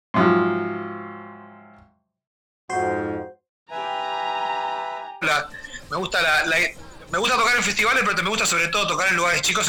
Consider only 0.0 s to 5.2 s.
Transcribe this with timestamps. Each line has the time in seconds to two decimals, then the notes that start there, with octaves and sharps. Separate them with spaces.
0.14 G#2 C3 F3 F#3
2.69 F2 G#2 F#4 C5 C6
3.71 G4 B4 E5 G#5 A#5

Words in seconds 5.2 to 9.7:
La, me gusta la, la- me gusta tocar en festivales, pero te me gusta sobre todo tocar en lugares chicos